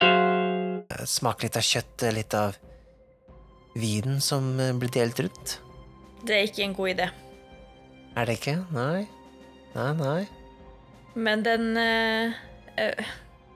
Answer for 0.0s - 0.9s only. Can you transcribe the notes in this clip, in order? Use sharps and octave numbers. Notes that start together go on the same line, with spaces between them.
F#3 F#4 G#4 C5 E5 F5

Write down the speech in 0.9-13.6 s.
smake litt av kjøttet, litt av vinen som eh, blir delt rundt? Det er ikke en god idé. Er det ikke? Nei? Nei, nei. Men den øh, øh,